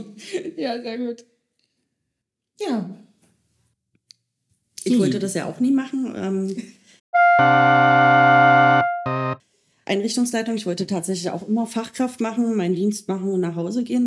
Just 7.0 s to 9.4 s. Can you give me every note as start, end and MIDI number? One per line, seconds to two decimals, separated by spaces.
7.15 9.15 77
7.39 8.81 48
7.39 8.81 62
7.39 8.81 78
9.06 9.33 48
9.06 9.33 75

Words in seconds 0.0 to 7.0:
ja, sehr gut. Ja. Ich wollte das ja auch nie machen. Ähm,